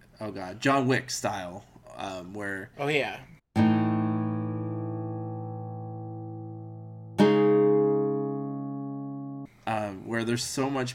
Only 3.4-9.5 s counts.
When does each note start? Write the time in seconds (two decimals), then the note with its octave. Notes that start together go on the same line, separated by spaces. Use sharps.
3.56 A2 E3 A3 D#4
7.18 C#3 G#3 D#4 G#4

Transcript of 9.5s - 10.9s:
um, where there's so much